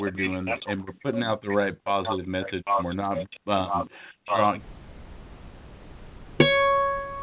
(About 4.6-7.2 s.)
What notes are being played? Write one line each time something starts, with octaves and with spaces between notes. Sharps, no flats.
C#5